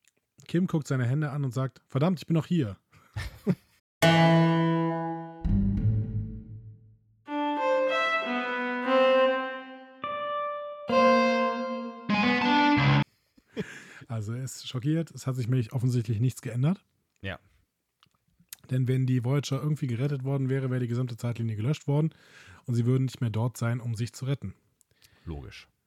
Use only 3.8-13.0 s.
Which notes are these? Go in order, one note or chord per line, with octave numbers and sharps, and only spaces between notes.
E3
G#1 G3
A2 D#3
D4
C5
E5
B3
C4
D5
A#3 C5
G#3 G#5
B3
D4 A5
C#2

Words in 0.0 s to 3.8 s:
Kim guckt seine Hände an und sagt: Verdammt, ich bin noch hier.